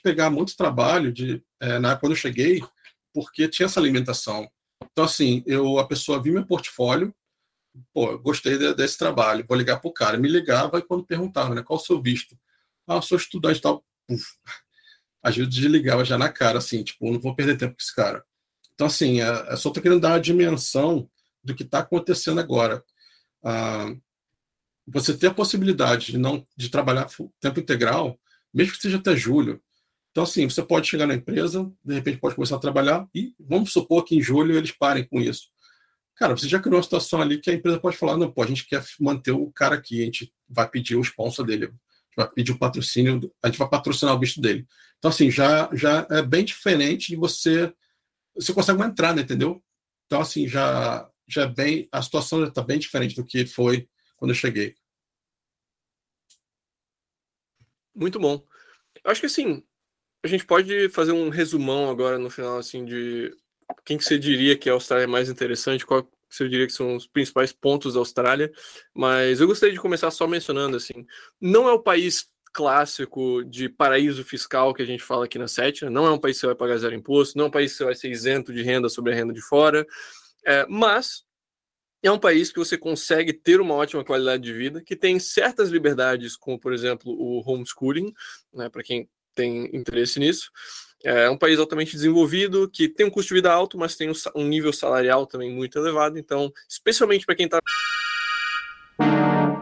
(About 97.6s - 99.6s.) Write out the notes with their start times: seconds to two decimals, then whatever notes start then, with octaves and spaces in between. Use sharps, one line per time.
97.66 D#6 F6 F#6 G#6 A#6 D7
98.99 D3 F#3 G#3 A#3 D4 D#4